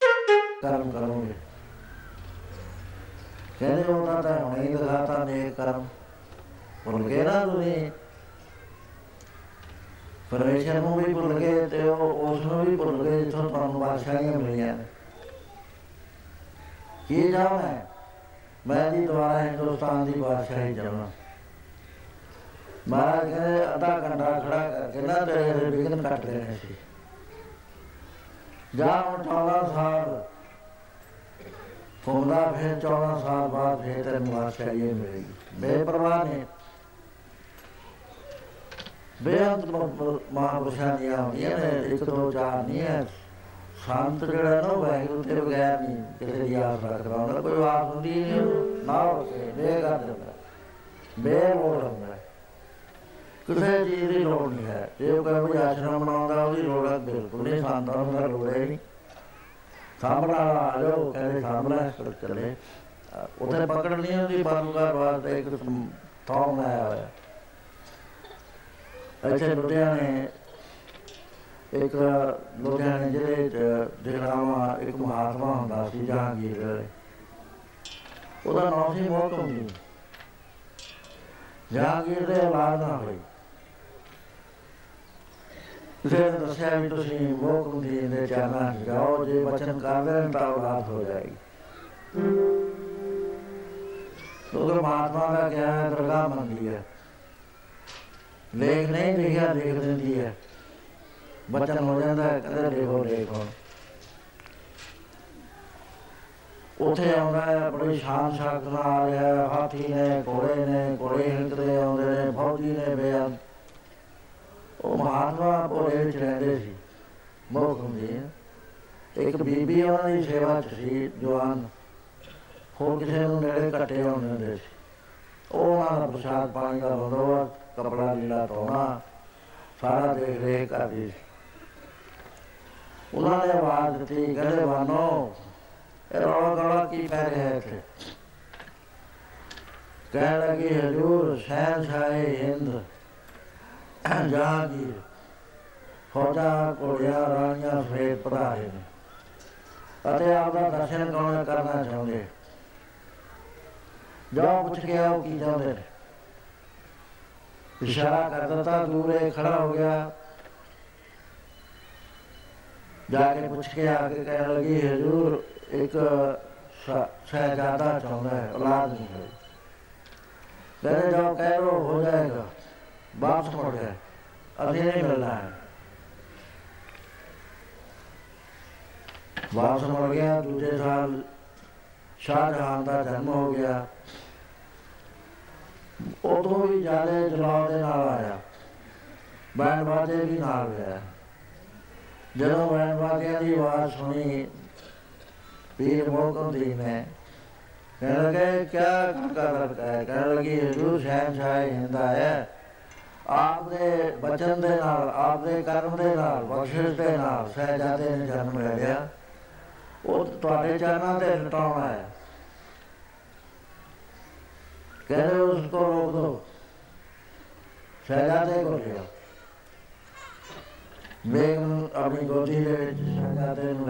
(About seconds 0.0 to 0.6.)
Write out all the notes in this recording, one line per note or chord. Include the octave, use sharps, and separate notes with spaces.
C5
A#4
G#4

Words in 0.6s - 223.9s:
ਕਰਮ ਕਰੋਗੇ। ਕਹਿੰਦੇ ਉਹਨਾਂ ਤਾਂ ਹੁਣੇ ਹੀ ਦਿਖਾਤਾ ਨੇਕ ਕਰਮ। ਭੁੱਲ ਗਏ ਨਾ ਤੁਸੀਂ? ਪਰਮੇਸ਼ਰ ਨੂੰ ਵੀ ਭੁੱਲ ਗਏ ਤੇ ਉਹ ਉਸ ਨੂੰ ਵੀ ਭੁੱਲ ਗਏ ਜਿੱਥੋਂ ਤੁਹਾਨੂੰ ਬਾਦਸ਼ਾਹੀਆਂ ਮਿਲੀਆਂ ਨੇ। ਕੀ ਜਾਣਾ ਮੈਂ ਜੀ ਦੁਆਰਾ ਹਿੰਦੁਸਤਾਨ ਦੀ ਬਾਦਸ਼ਾਹੀ ਜਾਣਾ ਮਹਾਰਾਜ ਕਹਿੰਦੇ ਅੱਧਾ ਘੰਟਾ ਖੜਾ ਕਰਕੇ ਨਾ ਤੇਰੇ ਵਿਗਨ ਕੱਟ ਦੇਣੇ ਸੀ। ਜਾ ਹੁਣ 14 ਸਾਲ ਫੋਲਾ ਫਿਰ 14 ਸਾਲ ਬਾਅਦ ਫਿਰ ਤੈਨੂੰ ਬਾਦਸ਼ਾਹੀ ਮਿਲੇਗੀ। ਬੇਪਰਵਾਹ ਨੇ ਬੇਅੰਤ ਮਹਾਪੁਰਸ਼ਾਂ ਦੀਆਂ ਹੁੰਦੀਆਂ ਨੇ, ਇੱਕ ਦੋ ਚਾਰ ਨਹੀਂ ਹੈ ਸੰਤ ਜਿਹੜਾ ਨਾ ਵਾਹਿਗੁਰੂ ਤੇ ਬਗੈਰ ਨਹੀਂ, ਕਿਸੇ ਦੀ ਆਸ ਰੱਖਦਾ ਹੁੰਦਾ ਕੋਈ ਆਸ ਹੁੰਦੀ ਨਹੀਂ, ਨਾ ਹੋਵੇ ਬੇਗਰ ਦਿੰਦਾ ਬੇਲੋੜ ਹੁੰਦਾ। ਕਿਸੇ ਚੀਜ਼ ਦੀ ਲੋੜ ਨਹੀਂ ਹੈ। ਜੇ ਉਹ ਕੋਈ ਆਸ਼ਰਮ ਬਣਾਉਂਦਾ ਉਹਦੀ ਲੋੜ ਹੈ ਬਿਲਕੁਲ ਨਹੀਂ ਸੰਤਾਂ ਨੂੰ ਲੋੜ ਹੈ ਨਹੀਂ। ਸਾਹਮਣਾ ਆ ਜਾਓ ਕਹਿੰਦੇ ਸਾਹਮਣਾ ਕਰ ਚੱਲੇ। ਉੱਥੇ ਪਕੜ ਨਹੀਂ ਹੁੰਦੀ ਪਾਲੂਗਾ ਵਾਸਤੇ ਇੱਕ ਥਾਂ ਬਣਾਇਆ ਹੋਇਆ। ਇੱਥੇ ਲੁਧਿਆਣੇ ਇੱਕ ਲੁਧਿਆਣੇ ਜਿਹੜੇ ਦਿਖਾਵਾ ਇੱਕ ਮਹਾਤਮਾ ਹੁੰਦਾ ਸੀ ਜਹਾਂਗੀਰ ਉਹਦਾ ਨਾਮ ਸੀ ਮੋਹਕਮ ਜੀ। ਜਹਾਂਗੀਰ ਦੇ ਔਲਾਦ ਨਾ ਹੋਈ। ਫਿਰ ਦੱਸਿਆ ਵੀ ਤੁਸੀਂ ਮੋਹਕਮ ਜੀ ਦੇ ਚਰਨਾਂ ਜਾਓ, ਜੇ ਬਚਨ ਕਰ ਦੇਣ ਤਾਂ ਔਲਾਦ ਹੋ ਜਾਏਗੀ। ਉਹ ਮਹਾਤਮਾ ਦਾ ਕਿਹਾ, ਦਰਗਾਹ ਮੰਗੀ ਹੈ। ਲੇਖ ਨਹੀਂ ਲਿਖਿਆ ਦੇਖ ਦਿੰਦੀ ਹੈ। ਬਚਨ ਹੋ ਜਾਂਦਾ ਹੈ ਕਹਿੰਦੇ ਦੇਖੋ ਦੇਖੋ ਉਥੇ ਆਉਂਦਾ ਹੈ, ਬੜੀ ਸ਼ਾਨ ਸ਼ਾਕ ਨਾਲ ਆ ਰਿਹਾ ਹਾਥੀ ਨੇ, ਘੋੜੇ ਨੇ, ਘੋੜੇ ਹਿੰਦਦੇ ਆਉਂਦੇ ਨੇ, ਫੌਜੀ ਨੇ ਬੇਅੰਤ ਉਹ ਮਹਾਤਮਾ ਭੋਲੇ ਵਿੱਚ ਰਹਿੰਦੇ ਸੀ। ਮੋਹਕਮ ਜੀ ਇੱਕ ਬੀਬੀ ਉਹਨਾਂ ਦੀ ਸੇਵਾ ਚ ਸੀ ਜਵਾਨ। ਹੋਰ ਕਿਸੇ ਨੂੰ ਨੇੜੇ ਕੱਟੇ ਹੁੰਦੇ ਸੀ। ਉਹ ਉਹਨਾਂ ਦਾ ਪ੍ਰਸ਼ਾਦ ਪਾਣੀ ਦਾ ਬੰਦੋਬਸਤ, ਕਪੜਾ ਲੀੜਾ ਧੋਣਾ, ਸਾਰਾ ਦੇਖ ਰੇਖ ਕਰਦੀ ਸੀ। ਉਹਨਾਂ ਨੇ ਆਵਾਜ਼ ਦਿੱਤੀ, ਕਹਿੰਦੇ ਬਾਨੋ ਇਹ ਰੌਲਾ ਗਲਾ ਕੀ ਪੈ ਰਿਹਾ ਇੱਥੇ? ਕਹਿ ਲਗੀ, ਹਜੂਰ, ਸ਼ਹਿਨਸ਼ਾਹੀ ਹਿੰਦ। ਜਹਾਂਗੀਰ ਫੌਜਾ ਕੋਲਿਆ ਰਾਣੀਆਂ ਫੇਰ ਪਧਾਰੇ ਨੇ ਅਤੇ ਆਪ ਦਾ ਦਰਸ਼ਨ ਕੌਣ ਕਰਨਾ ਚਾਹੁੰਦੇ? ਜੋ ਪੁੱਛ ਕੇ ਆਓ ਕੀ ਚਾਹੁੰਦੇ? ਨੇ ਇਸ਼ਾਰਾ ਕਰ ਦਿੱਤਾ, ਦੂਰੇ ਖੜਾ ਹੋ ਗਿਆ। ਜਾ ਕੇ ਪੁੱਛ ਕੇ ਆ ਕੇ ਕਹਿਣ ਲੱਗੀ, ਹਜ਼ੂਰ, ਇੱਕ ਸ਼ਹਿਜ਼ਾਦਾ ਚਾਹੁੰਦਾ ਹੈ, ਔਲਾਦ ਨਹੀਂ ਹੋਈ। ਕਹਿੰਦੇ, ਜਾਓ ਕਹਿ ਰੋ ਹੋ ਜਾਏਗਾ। ਵਾਪਸ ਮੁੜ ਗਏ ਅਸੀਂ ਨਹੀਂ ਮਿਲਣਾ ਹੈ। ਵਾਪਸ ਮੁੜ ਗਿਆ, ਦੂਜੇ ਸਾਲ ਸ਼ਾਹਜਹਾਨ ਦਾ ਜਨਮ ਹੋ ਗਿਆ। ਉਦੋਂ ਵੀ ਜ਼ਿਆਦਾ ਜਲਾਲ ਦੇ ਨਾਲ ਆਇਆ। ਬੈਣ ਬਾਜੇ ਵੀ ਨਾਲ ਗਿਆ ਜਦੋਂ ਬੈਣ ਬਾਜਿਆਂ ਦੀ ਆਵਾਜ਼ ਸੁਣੀ, ਪੀਰ ਮੋਕਮ ਦੀ ਨੇ, ਕਹਿਣ ਲੱਗੇ, ਕਿਆ ਕਰ ਰੱਖਾ ਹੈ ਕਹਿਣ ਲੱਗੀ, ਹਜ਼ੂਰ ਸ਼ਹਿਨशाह ਹਿੰਦਾ ਹੈ। ਆਪ ਦੇ ਬਚਨ ਦੇ ਨਾਲ ਆਪ ਦੇ ਕਰਮ ਦੇ ਨਾਲ, ਬਖਸ਼ਿਸ਼ ਦੇ ਨਾਲ ਸਹਿਜਾਦੇ ਨੇ ਜਨਮ ਲੈ ਲਿਆ। ਉਹ ਤੁਹਾਡੇ ਚਰਨਾਂ ਤੇ ਲਟਾਉਣਾ ਹੈ। ਕਹਿੰਦੇ ਉਸ ਕੋ ਰੋਕ ਦੋ। ਸਹਿਜਾਦੇ ਕੋ ਲਿਆ ਬੇਗਮ ਆਪਣੀ ਗੋਦੀ ਦੇ ਵਿੱਚ ਸਹਿਜਾਦੇ ਨੂੰ